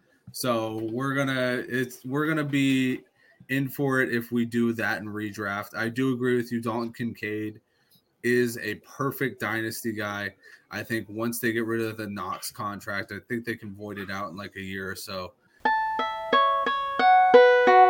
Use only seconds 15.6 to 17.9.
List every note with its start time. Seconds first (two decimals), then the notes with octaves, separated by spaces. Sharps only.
15.65 A5
15.99 E5
16.33 C#5
16.66 C#5
16.99 F#5
17.34 B4
17.67 F#4